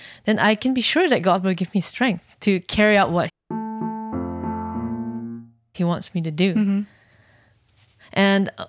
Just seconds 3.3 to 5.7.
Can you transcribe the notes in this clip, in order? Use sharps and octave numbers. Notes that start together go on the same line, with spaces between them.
A3
A3
F2
A3
A#2